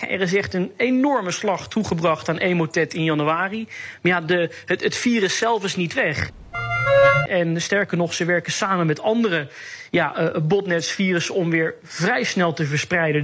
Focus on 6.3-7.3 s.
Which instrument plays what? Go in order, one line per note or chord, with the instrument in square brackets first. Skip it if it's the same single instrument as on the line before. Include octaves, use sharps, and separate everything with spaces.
[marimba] A#2 [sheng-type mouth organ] F5
[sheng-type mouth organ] F5
[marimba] C3
[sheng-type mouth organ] C#5
[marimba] C#3 [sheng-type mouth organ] F5
[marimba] D3